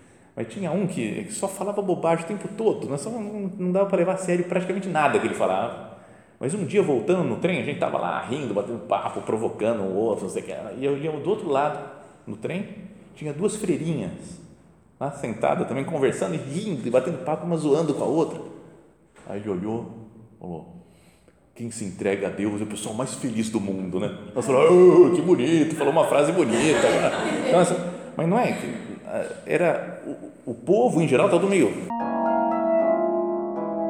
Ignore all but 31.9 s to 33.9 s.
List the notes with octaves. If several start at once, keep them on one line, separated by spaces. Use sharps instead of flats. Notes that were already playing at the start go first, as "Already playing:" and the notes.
Already playing: A#3 A#5
G#2 E3 G3 C#4 G#5
F5
E5
C3 F3 G#3 C#4
E3 G#3 E4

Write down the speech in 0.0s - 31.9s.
Mas tinha um que, que só falava bobagem o tempo todo, né? só não, não dava para levar a sério praticamente nada que ele falava mas um dia voltando no trem, a gente estava lá rindo, batendo papo, provocando um outro, não sei o que. E eu ia do outro lado, no trem, tinha duas freirinhas lá sentadas também, conversando e rindo, e batendo papo, uma zoando com a outra. Aí ele olhou, falou: quem se entrega a Deus é o pessoal mais feliz do mundo, né? Nós oh, que bonito, falou uma frase bonita. Né? Nossa, mas não é ah, era o, o povo em geral estava meio